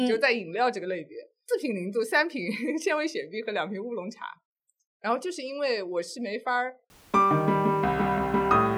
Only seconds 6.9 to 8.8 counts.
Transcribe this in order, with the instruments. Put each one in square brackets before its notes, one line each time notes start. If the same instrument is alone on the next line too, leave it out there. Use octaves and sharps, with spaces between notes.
[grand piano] G3 D6
D#3
G3
G3
C2
G3
C2
G3
A2 D#6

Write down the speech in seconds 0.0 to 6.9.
就在饮料这个类别，四瓶零度，三瓶纤维雪碧和两瓶乌龙茶。然后就是因为我是没法儿，